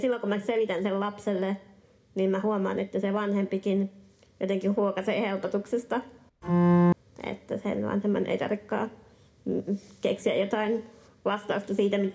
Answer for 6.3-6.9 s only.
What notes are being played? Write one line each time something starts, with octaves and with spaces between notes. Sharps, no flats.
F3